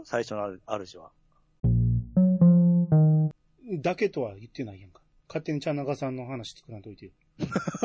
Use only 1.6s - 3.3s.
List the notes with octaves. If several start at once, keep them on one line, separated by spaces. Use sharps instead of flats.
A#1
F#3
F3
D#3